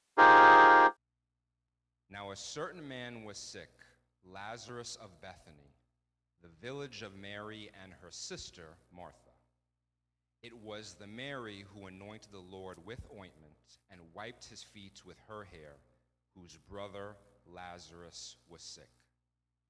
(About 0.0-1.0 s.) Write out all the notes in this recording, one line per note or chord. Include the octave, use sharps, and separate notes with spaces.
D#4 F4 G4 G#4 A#4 C5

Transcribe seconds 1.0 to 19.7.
Now a certain man was sick, Lazarus of Bethany, the village of Mary and her sister Martha. It was the Mary who anointed the Lord with ointment and wiped his feet with her hair, whose brother Lazarus was sick.